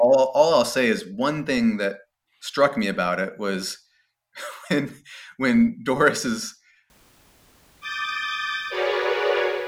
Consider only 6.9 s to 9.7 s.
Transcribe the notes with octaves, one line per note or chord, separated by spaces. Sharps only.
D6 D#6 G6 A6
F#4 G#4 A#4 B4 C#5 D5